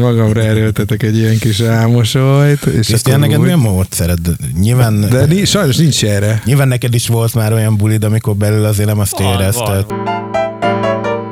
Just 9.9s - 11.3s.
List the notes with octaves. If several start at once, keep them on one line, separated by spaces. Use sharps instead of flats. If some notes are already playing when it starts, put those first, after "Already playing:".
Already playing: A2 G3
F5 A5
E5 G5
A2 G3 D5 F5
C#5 E5
A#4 D5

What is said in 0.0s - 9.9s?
magamra erőltetek egy ilyen kis álmosolyt. És, és akkor neked úgy... milyen módszered? Nyilván, de ni- sajnos nincs erre. Nyilván neked is volt már olyan bulid, amikor belül azért nem azt van, érezted,